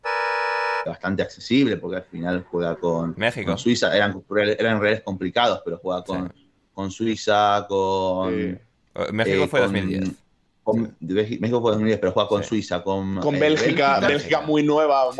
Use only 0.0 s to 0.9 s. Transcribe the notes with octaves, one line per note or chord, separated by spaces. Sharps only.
A#4 B4 D5 G#5 E6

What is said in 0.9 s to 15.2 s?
bastante accesible, porque al final juega con, México. con Suiza. Eran, eran reales complicados, pero juega con, con Suiza, con. Sí. México eh, fue con- 2010. Con- México fue 2010, pero juega con Sí. Suiza, con. Con eh, Bélgica, Bélgica muy nueva, muy Sí.